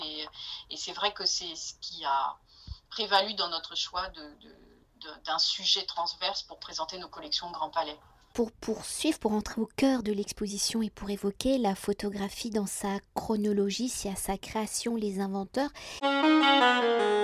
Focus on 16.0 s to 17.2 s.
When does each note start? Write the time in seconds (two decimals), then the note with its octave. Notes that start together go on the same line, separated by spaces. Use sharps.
16.02 C#4
16.21 D#4
16.41 C#4
16.60 B3
16.80 A#3
16.99 G#3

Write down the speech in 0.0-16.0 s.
Et, c'est vrai que c'est ce qui a prévalu dans notre choix de, d'un sujet transverse pour présenter nos collections au Grand Palais. Pour poursuivre, pour entrer au cœur de l'exposition et pour évoquer la photographie dans sa chronologie, si à sa création les inventeurs